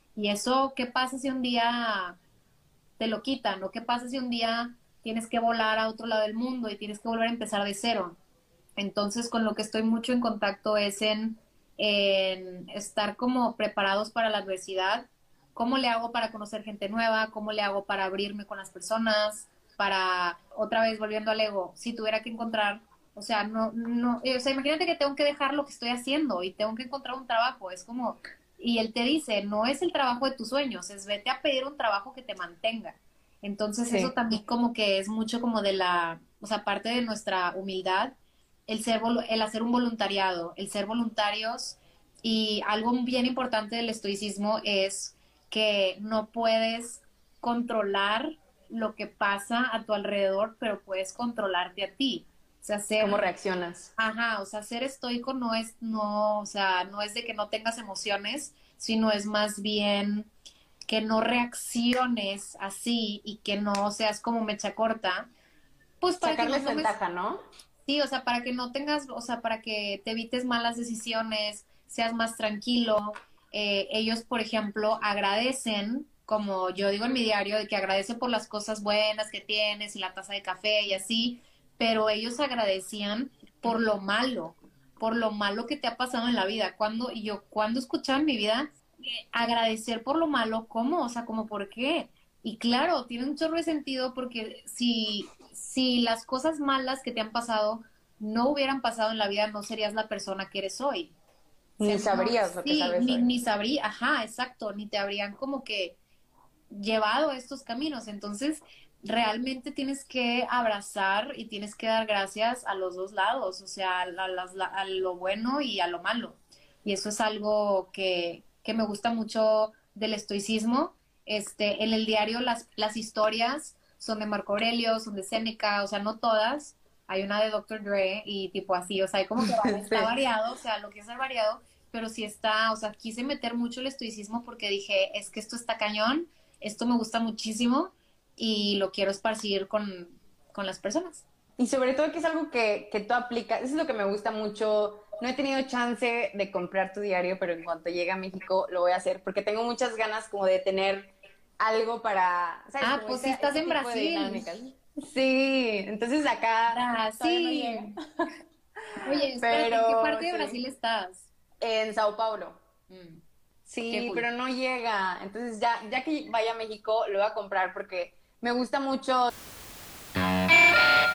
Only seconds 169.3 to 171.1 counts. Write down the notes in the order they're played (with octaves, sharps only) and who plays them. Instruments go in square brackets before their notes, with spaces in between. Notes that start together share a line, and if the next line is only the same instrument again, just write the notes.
[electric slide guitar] F#2
[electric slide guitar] E4 F4 [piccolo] D7
[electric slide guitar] D5 D#5 F#5 [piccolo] F6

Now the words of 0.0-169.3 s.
Y eso, ¿qué pasa si un día te lo quitan? ¿O qué pasa si un día tienes que volar a otro lado del mundo y tienes que volver a empezar de cero? Entonces, con lo que estoy mucho en contacto es en, estar como preparados para la adversidad. ¿Cómo le hago para conocer gente nueva? ¿Cómo le hago para abrirme con las personas? Para, otra vez volviendo al ego, si tuviera que encontrar o sea, no, no, o sea, imagínate que tengo que dejar lo que estoy haciendo y tengo que encontrar un trabajo. Es como, y él te dice, no es el trabajo de tus sueños, es vete a pedir un trabajo que te mantenga. Entonces eso también como que es mucho como de la, o sea, parte de nuestra humildad, el ser, el hacer un voluntariado, el ser voluntarios y algo bien importante del estoicismo es que no puedes controlar lo que pasa a tu alrededor, pero puedes controlarte a ti. O sea, ser, ¿Cómo reaccionas? Ajá, o sea, ser estoico no es, no, o sea, no es de que no tengas emociones, sino es más bien que no reacciones así y que no seas como mecha corta, Pues para que no tomes- ventaja, ¿no? Sí, o sea, para que no tengas, o sea, para que te evites malas decisiones, seas más tranquilo. Eh, ellos, por ejemplo, agradecen, como yo digo en mi diario, de que agradece por las cosas buenas que tienes y la taza de café y así, pero ellos agradecían por lo malo, por lo malo que te ha pasado en la vida. Cuando, y yo, cuando escuchaba en mi vida, eh, agradecer por lo malo, ¿cómo? O sea, como por qué. Y claro, tiene un chorro de sentido porque si, si las cosas malas que te han pasado no hubieran pasado en la vida, no serías la persona que eres hoy. Ni O sea, sabrías no- lo que sí, sabes ni, hoy. ni sabría, ajá, exacto, ni te habrían como que llevado a estos caminos. Entonces, realmente tienes que abrazar y tienes que dar gracias a los dos lados, o sea, a, las- a lo bueno y a lo malo. Y eso es algo que, que me gusta mucho del estoicismo. Este, en el diario las, las historias son de Marco Aurelio, son de Séneca, o sea, no todas. Hay una de Dr. Dre y tipo así, o sea, hay como que va- está variado, o sea, lo que es el variado, pero sí está, o sea, quise meter mucho el estoicismo porque dije, es que esto está cañón, esto me gusta muchísimo y lo quiero esparcir con, con las personas. Y sobre todo que es algo que, que tú aplicas, eso es lo que me gusta mucho. No he tenido chance de comprar tu diario, pero en cuanto llegue a México lo voy a hacer, porque tengo muchas ganas como de tener algo para... ¿sabes? Ah, Como pues sí estás en Brasil. Sí, entonces acá no Brasil. llega. Oye, espérate, ¿en qué Pero, parte de. Brasil estás? en Sao Paulo. Mm. Sí, pero no llega. Entonces ya, ya que vaya a México, lo voy a comprar porque me gusta mucho